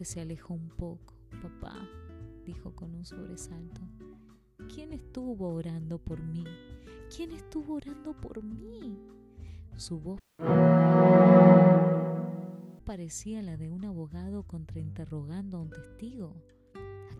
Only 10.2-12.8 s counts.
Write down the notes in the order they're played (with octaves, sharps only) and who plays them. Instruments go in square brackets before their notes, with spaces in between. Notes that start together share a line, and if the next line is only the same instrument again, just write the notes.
[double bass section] E3 F#3 A#3